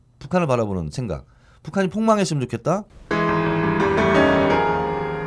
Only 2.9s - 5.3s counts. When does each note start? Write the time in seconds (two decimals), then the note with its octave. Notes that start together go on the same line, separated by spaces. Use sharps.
3.11 E3 G#3
3.28 G#1
3.46 G#1
3.63 G2
3.80 E2 G3
3.97 F#1 G3 A3
4.14 D#3 C#4 D#4
4.32 D#3
4.50 F3 G#4 A#4
4.67 D#2
4.85 D#2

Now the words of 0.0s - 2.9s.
북한을 바라보는 생각. 북한이 폭망했으면 좋겠다.